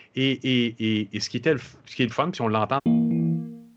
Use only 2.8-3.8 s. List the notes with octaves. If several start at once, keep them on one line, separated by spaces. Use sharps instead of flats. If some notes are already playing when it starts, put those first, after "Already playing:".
E3 A#3
E3